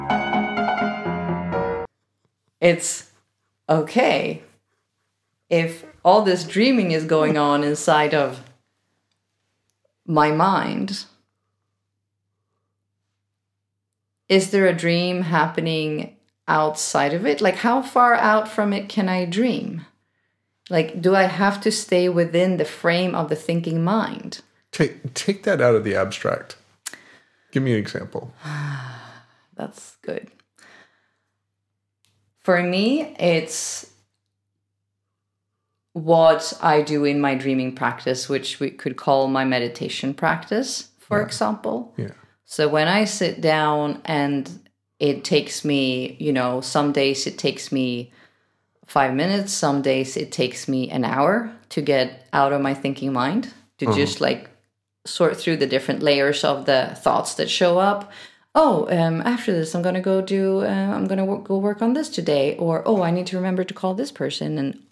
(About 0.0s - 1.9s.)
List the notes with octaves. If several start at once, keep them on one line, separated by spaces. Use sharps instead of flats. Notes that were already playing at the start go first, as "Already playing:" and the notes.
Already playing: C#2
G#3 F#5
G#3 F#5
G#3 F5
F#5
G#3 F5
F2
F2
B1 A#4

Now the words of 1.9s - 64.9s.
It's okay. If all this dreaming is going on inside of my mind, is there a dream happening outside of it? Like, how far out from it can I dream? Like, do I have to stay within the frame of the thinking mind? Take, take that out of the abstract. Give me an example. That's good. For me, it's what I do in my dreaming practice, which we could call my meditation practice, for example. Yeah. So when I sit down and it takes me, you know, some days it takes me five minutes, some days it takes me an hour to get out of my thinking mind, to just like sort through the different layers of the thoughts that show up. Oh, um, after this, I'm gonna go do. Uh, I'm gonna wo- go work on this today, or oh, I need to remember to call this person, and